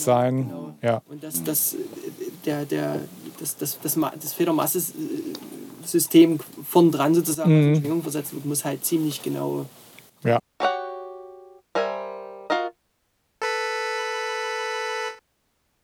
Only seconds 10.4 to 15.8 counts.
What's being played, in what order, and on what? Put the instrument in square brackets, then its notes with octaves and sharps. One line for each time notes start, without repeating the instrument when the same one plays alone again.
[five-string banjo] F#4 G4 C#5 F#5
G3 A#4 C5 E5 G#5
F4 F#4 A#4 D#5
[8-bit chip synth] A4 B4 B5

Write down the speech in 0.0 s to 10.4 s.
sein. Genau. Ja. Und das, das, der, der, das, das, das, das Federmasse-System vorn dran sozusagen Mhm. in Schwingung versetzt wird, muss halt ziemlich genau Ja.